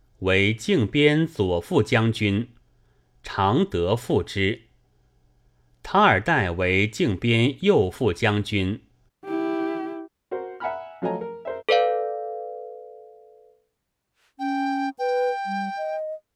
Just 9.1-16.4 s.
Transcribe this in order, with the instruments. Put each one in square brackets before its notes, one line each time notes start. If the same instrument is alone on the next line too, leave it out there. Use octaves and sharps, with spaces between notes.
[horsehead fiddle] E4 G4
[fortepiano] F#4 A#4 C5
E5 F#5 G#5 A#5 B5 F6
F3 F#3 A3 D#5 G#5 A#5
A#4
A#4 C5 E5
[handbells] A4 B4 D5 F5
[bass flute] C#4 [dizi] G5
[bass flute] B4 [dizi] G5
[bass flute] G3
D#5